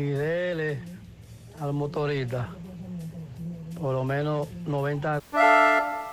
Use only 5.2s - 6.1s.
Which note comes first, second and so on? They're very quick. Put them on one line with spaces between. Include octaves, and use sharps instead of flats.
D4 E5 F5 A4